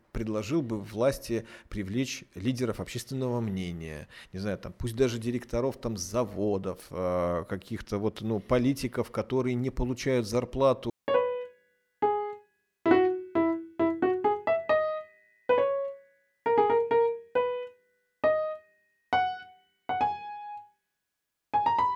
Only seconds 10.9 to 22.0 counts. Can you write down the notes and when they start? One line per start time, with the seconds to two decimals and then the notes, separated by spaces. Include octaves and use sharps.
11.08 C#5
11.14 B4
12.02 G#4
12.86 E4
12.91 F#4
13.35 E4
13.79 E4
14.02 F#4
14.24 G#4
14.47 E5
14.69 D#5
15.49 B4
15.58 C#5
16.46 A#4
16.58 G#4
16.70 A#4
16.91 A#4
17.35 B4
18.24 D#5
19.13 F#5
19.89 F#5
20.01 G#5
21.54 G#5
21.66 A#5
21.79 B5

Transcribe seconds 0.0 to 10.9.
предложил бы власти привлечь лидеров общественного мнения, не знаю, там, пусть даже директоров там заводов, э, каких-то вот, ну, политиков, которые не получают зарплату